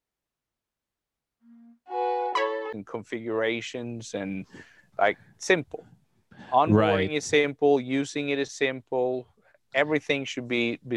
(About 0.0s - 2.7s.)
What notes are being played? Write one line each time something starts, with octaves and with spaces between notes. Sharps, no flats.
A#3
F#4 B4 G#5
E4 A4 C#5 B5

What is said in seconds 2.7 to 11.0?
and configurations and like simple onboarding Right. is simple using it is simple everything should be be